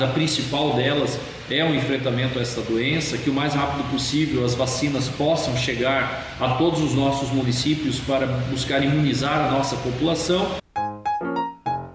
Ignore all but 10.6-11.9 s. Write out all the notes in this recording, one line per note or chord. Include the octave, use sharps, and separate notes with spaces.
G#2 G#5
G#5
F3 A#3 C#4
A#5
F1 G#5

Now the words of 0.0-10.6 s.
A principal delas é o enfrentamento a essa doença, que o mais rápido possível as vacinas possam chegar a todos os nossos municípios para buscar imunizar a nossa população.